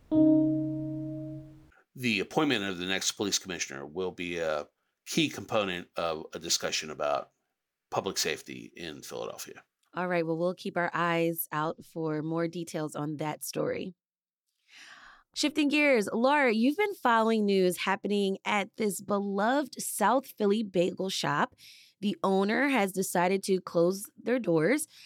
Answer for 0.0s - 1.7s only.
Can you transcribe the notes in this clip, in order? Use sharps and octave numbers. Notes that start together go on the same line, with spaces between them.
C#3 D#4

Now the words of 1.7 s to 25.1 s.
the appointment of the next police commissioner will be a key component of a discussion about public safety in Philadelphia. All right. Well, we'll keep our eyes out for more details on that story. Shifting gears, Laura, you've been following news happening at this beloved South Philly bagel shop. The owner has decided to close their doors.